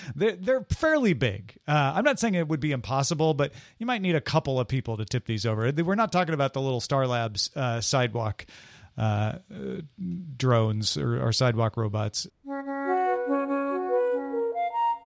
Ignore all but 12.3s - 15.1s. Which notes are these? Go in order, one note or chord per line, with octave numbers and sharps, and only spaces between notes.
C#4
C#4
F#4
B4
C#4
C#4
F#4
B4
C#4
A#4
F5
A#5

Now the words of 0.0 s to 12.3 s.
They're, they're fairly big. Uh, I'm not saying it would be impossible, but you might need a couple of people to tip these over. We're not talking about the little Star Labs uh, sidewalk uh, drones or, or, sidewalk robots.